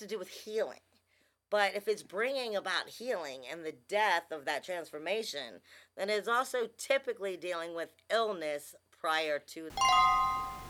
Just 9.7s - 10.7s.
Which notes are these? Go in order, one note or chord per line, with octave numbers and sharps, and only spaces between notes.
F#5 G5 C6 D#6 C7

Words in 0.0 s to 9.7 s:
to do with healing. But if it's bringing about healing and the death of that transformation, then it's also typically dealing with illness prior to